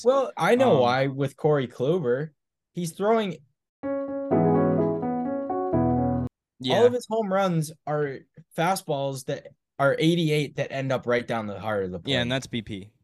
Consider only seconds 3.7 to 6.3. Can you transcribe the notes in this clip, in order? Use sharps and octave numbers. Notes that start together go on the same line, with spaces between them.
C#4
C#4
G#2 E3 G#3 B3 E4
G#4
C#4 F#4
E4 G#4
B3
C#4
C#4 F#4
E2 B2 B3 E4
C#4